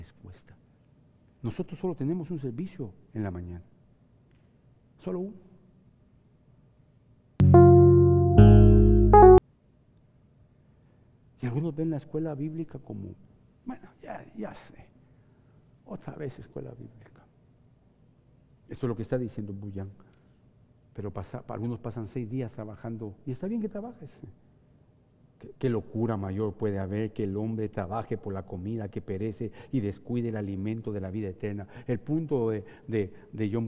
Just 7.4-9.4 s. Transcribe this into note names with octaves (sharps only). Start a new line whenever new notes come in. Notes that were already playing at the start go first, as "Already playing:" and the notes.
Already playing: F#2 C#3 F#3
F4
G#1 G#2 G#3
G#4
F#4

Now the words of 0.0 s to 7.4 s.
les cuesta. Nosotros solo tenemos un servicio en la mañana. Solo uno.